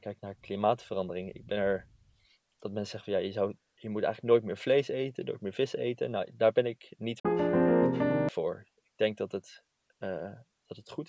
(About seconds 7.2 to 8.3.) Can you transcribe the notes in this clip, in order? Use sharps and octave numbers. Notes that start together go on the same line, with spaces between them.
F3 G#4
D4
F3 C4
A#3
C3
D4
D#3